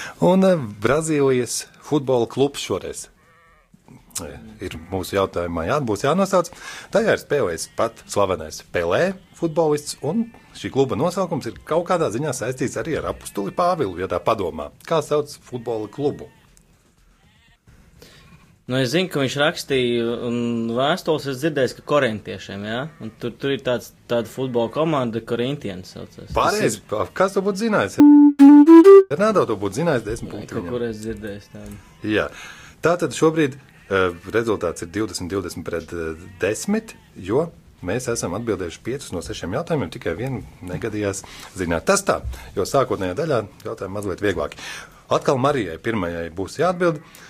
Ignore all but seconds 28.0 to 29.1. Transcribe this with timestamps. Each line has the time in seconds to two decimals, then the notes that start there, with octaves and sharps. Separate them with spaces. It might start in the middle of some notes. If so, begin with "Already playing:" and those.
Already playing: D4
28.40 C#4
28.49 D4
28.67 E4
28.85 G4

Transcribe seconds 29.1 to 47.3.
Hernando to būtu zinājis desmit ir- viņam. kur es dzirdēju tādu. Jā, tā tad šobrīd rezultāts ir 20, 20 pret uh, 10, jo mēs esam atbildējuši 5 no 6 jautājumiem, tikai vienu negadījās zināt. Tas tā, jo sākotnējā daļā jautājumi mazliet vieglāki. Atkal Marijai pirmajai būs jāatbild,